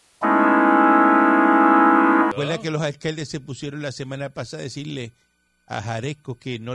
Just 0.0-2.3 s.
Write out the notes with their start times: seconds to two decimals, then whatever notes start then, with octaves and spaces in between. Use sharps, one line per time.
0.22 G#3 A3 B3 C#4 D#4 E4